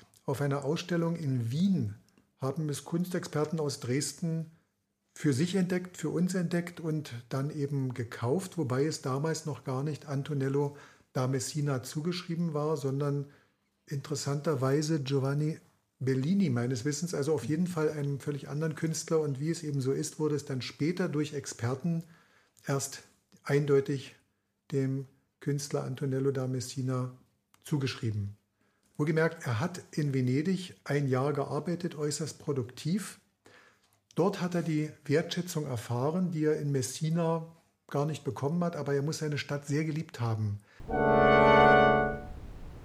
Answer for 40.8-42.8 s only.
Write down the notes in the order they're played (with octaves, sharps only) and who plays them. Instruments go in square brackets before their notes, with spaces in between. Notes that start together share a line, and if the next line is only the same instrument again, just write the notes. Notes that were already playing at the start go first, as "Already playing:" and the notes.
[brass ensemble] C#2 A3 D4 A#4 F#5